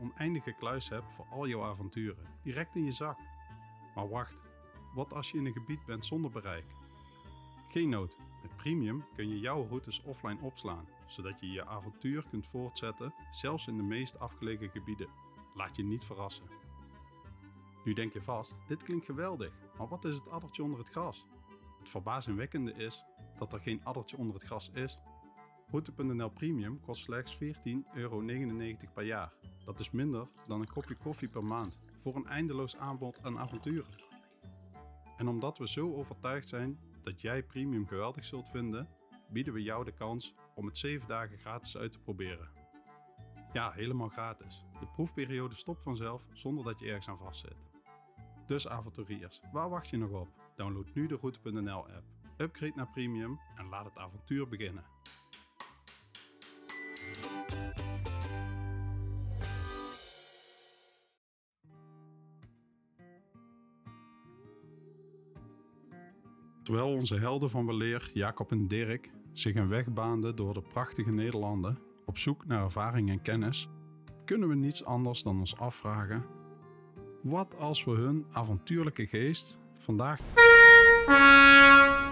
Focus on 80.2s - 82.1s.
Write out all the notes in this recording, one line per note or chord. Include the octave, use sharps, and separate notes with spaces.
A#4
C#4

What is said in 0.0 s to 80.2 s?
oneindige kluis hebt voor al jouw avonturen, direct in je zak. Maar wacht, wat als je in een gebied bent zonder bereik? Geen met Premium kun je jouw routes offline opslaan, zodat je je avontuur kunt voortzetten, zelfs in de meest afgelegen gebieden. Laat je niet verrassen. Nu denk je vast, dit klinkt geweldig, maar wat is het addertje onder het gras? Het verbazingwekkende is dat er geen addertje onder het gras is. Route.nl Premium kost slechts 14,99 euro per jaar. Dat is minder dan een kopje koffie per maand voor een eindeloos aanbod aan avonturen. En omdat we zo overtuigd zijn dat jij Premium geweldig zult vinden, bieden we jou de kans om het 7 dagen gratis uit te proberen. Ja, helemaal gratis. De proefperiode stopt vanzelf zonder dat je ergens aan vastzit. Dus avonturiers, waar wacht je nog op? Download nu de Route.nl app, upgrade naar Premium en laat het avontuur beginnen. Terwijl onze helden van weleer, Jacob en Dirk, zich een weg baanden door de prachtige Nederlanden op zoek naar ervaring en kennis, kunnen we niets anders dan ons afvragen: wat als we hun avontuurlijke geest vandaag